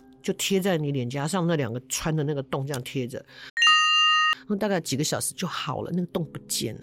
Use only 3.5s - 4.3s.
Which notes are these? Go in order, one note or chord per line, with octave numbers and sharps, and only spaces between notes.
D#6 A#6 F7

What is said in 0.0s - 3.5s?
就贴在你脸颊上那两个穿的那个洞，这样贴着，